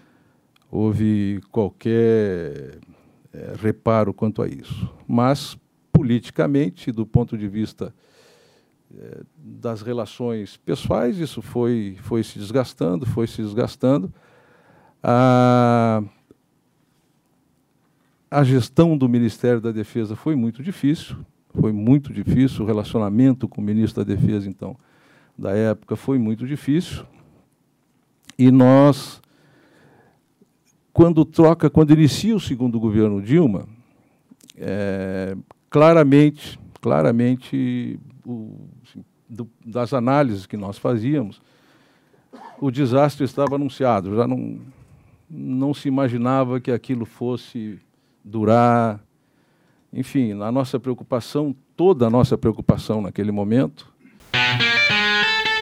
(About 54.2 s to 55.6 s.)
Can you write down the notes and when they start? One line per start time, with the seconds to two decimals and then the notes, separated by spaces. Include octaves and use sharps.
54.34 B2
54.60 A#3
54.76 D5
54.91 G#3
55.23 A4
55.46 A4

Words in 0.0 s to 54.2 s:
houve qualquer é, reparo quanto a isso. Mas, politicamente, do ponto de vista das relações pessoais, isso foi, foi se desgastando, foi se desgastando. A, a gestão do Ministério da Defesa foi muito difícil, foi muito difícil, o relacionamento com o ministro da Defesa, então, da época foi muito difícil. E nós, quando troca, quando inicia o segundo governo Dilma, é, claramente, claramente, o, assim, do, das análises que nós fazíamos, o desastre estava anunciado, já não, não se imaginava que aquilo fosse durar. Enfim, a nossa preocupação, toda a nossa preocupação naquele momento,